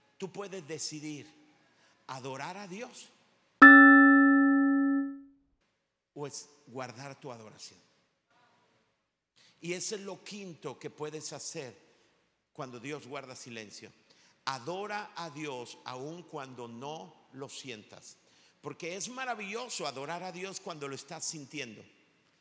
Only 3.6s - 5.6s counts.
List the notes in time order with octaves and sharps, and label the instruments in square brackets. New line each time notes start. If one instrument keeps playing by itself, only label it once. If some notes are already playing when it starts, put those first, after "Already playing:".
[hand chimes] C#4 E6 A6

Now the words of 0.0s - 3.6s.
tú puedes decidir adorar a Dios